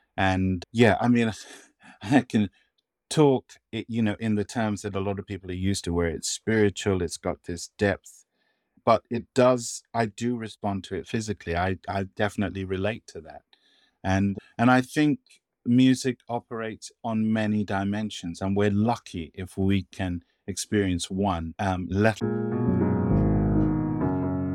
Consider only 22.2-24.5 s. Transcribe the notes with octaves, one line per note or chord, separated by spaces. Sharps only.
A#2 G#3
B2
F#2
G#2
G#1
D#3
F#2 C#3
F#2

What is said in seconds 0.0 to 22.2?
And yeah, I mean, I can talk, you know, in the terms that a lot of people are used to, where it's spiritual, it's got this depth, but it does. I do respond to it physically. I I definitely relate to that, and and I think music operates on many dimensions, and we're lucky if we can experience one, um, let